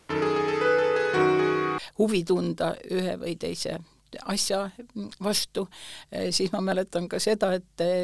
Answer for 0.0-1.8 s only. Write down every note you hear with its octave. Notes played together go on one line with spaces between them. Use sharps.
F#2 D#3 A4
G#4
G#4
A4
B4
A4
G#4
F#2 D#3 F#4
G#4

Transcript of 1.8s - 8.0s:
huvi tunda ühe või teise asja vastu, siis ma mäletan ka seda, et